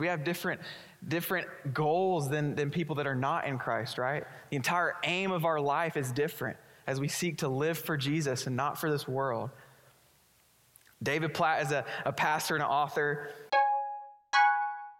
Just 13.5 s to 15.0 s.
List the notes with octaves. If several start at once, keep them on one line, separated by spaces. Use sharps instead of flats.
C#5 G#5
G#5 B5 C#6 F#6